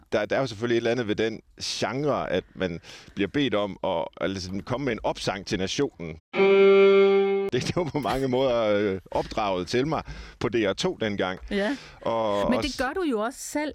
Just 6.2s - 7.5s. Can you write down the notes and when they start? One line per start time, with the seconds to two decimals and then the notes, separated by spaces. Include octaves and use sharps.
6.34 G3